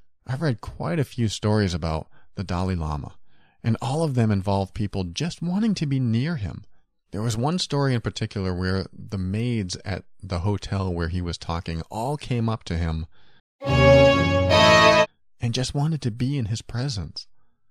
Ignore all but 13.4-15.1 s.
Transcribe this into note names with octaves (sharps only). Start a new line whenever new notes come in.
D#2 C3 C#4 C#5
F#2 A#2 E3
A1 D2 A3 E4 D#5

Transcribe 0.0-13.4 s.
I've read quite a few stories about the Dalai Lama, and all of them involve people just wanting to be near him. There was one story in particular where the maids at the hotel where he was talking all came up to him